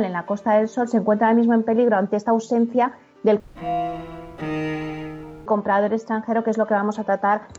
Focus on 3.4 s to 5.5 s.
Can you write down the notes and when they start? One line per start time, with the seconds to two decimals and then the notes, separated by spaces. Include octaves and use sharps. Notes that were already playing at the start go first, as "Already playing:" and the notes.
3.56 E3 F4
3.98 E4
4.38 D#3 G#4
4.80 A4
5.20 A#4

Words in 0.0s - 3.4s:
en la Costa del Sol se encuentra ahora mismo en peligro ante esta ausencia del